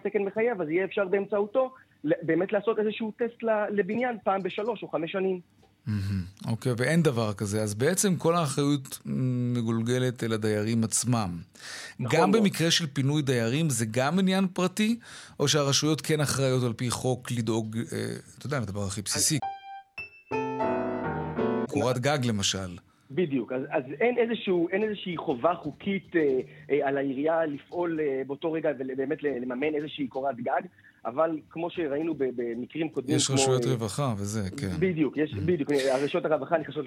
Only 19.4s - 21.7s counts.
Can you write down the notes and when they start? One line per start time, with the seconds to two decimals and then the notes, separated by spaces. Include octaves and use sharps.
19.42 G5
19.98 E7
20.31 C3 A4 D#7
20.59 G#1 B3 D#4 F#4 E5 A5
21.03 E1 E2 D#3
21.36 A#2 F#3 A3 B3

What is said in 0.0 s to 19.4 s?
תקן מחייב, אז יהיה אפשר באמצעותו באמת לעשות איזשהו טסט לבניין פעם בשלוש או חמש שנים. אוקיי, okay, ואין דבר כזה. אז בעצם כל האחריות מגולגלת אל הדיירים עצמם. נכון גם במקרה של פינוי דיירים זה גם עניין פרטי, או שהרשויות כן אחראיות על פי חוק לדאוג, אה, אתה יודע, הדבר הכי בסיסי,